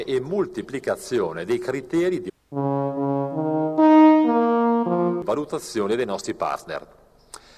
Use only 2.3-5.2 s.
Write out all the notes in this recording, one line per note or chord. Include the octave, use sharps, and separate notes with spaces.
C#3
C#3
D#3
D#4
A#3
F3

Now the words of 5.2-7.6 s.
valutazione dei nostri partner.